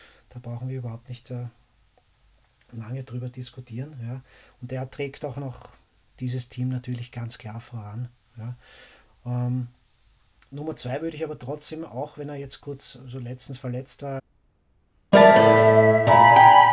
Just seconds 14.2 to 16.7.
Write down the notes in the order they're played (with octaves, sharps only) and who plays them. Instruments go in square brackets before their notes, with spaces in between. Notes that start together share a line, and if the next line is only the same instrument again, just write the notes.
[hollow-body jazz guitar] G3 A#4 A5 [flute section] E5
[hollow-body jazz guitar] A2
[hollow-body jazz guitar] A#2 [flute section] G#5 A#5 B5
[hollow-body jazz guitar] G5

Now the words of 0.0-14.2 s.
Da brauchen wir überhaupt nicht äh, lange drüber diskutieren. Ja. Und der trägt auch noch dieses Team natürlich ganz klar voran. Ja. Ähm, Nummer zwei würde ich aber trotzdem, auch wenn er jetzt kurz so letztens verletzt war,